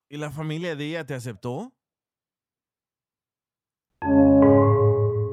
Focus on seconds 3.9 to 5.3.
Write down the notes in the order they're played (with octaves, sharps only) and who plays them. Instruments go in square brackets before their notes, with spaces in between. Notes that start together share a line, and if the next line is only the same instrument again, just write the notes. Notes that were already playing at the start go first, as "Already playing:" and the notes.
[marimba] F2 [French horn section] C#3 G#3 C#4
[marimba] G#2
A2